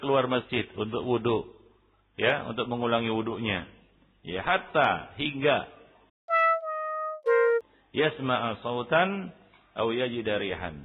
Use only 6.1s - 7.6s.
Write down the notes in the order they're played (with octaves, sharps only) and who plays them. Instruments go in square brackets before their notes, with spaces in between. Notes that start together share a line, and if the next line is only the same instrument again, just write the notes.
[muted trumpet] E5
D#5
[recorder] A#4 [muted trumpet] C5